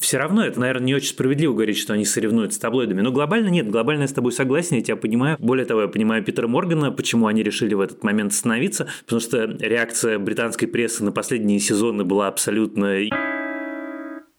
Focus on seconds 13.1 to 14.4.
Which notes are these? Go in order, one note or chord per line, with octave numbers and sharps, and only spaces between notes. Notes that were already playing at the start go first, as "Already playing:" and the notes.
C#4 D#4 E4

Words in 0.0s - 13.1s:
все равно это, наверное, не очень справедливо говорить, что они соревнуются с таблоидами. Но глобально нет, глобально я с тобой согласен, я тебя понимаю. Более того, я понимаю Питера Моргана, почему они решили в этот момент остановиться, потому что реакция британской прессы на последние сезоны была абсолютно